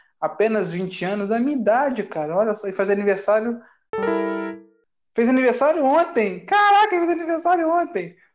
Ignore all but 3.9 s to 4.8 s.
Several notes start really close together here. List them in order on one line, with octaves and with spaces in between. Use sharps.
A4 G3 A#4 E4